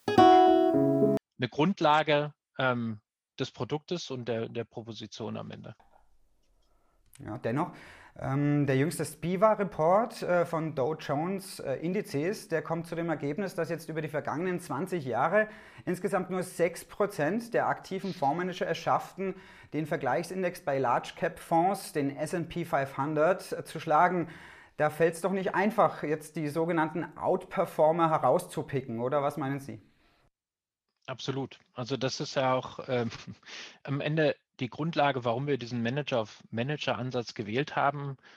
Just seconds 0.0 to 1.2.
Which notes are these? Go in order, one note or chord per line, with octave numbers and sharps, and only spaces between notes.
G#4
E4 F#4
E4
C#3
G#3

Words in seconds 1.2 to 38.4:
eine Grundlage ähm, des Produktes und der, der Proposition am Ende. Ja, dennoch, ähm, der jüngste Spiva-Report äh, von Dow Jones äh, Indizes, der kommt zu dem Ergebnis, dass jetzt über die vergangenen 20 Jahre insgesamt nur 6% der aktiven Fondsmanager es schafften, den Vergleichsindex bei Large Cap Fonds, den S&P 500, äh, zu schlagen. Da fällt es doch nicht einfach, jetzt die sogenannten Outperformer herauszupicken, oder was meinen Sie? Absolut. Also das ist ja auch ähm, am Ende die Grundlage, warum wir diesen Manager-of-Manager-Ansatz gewählt haben,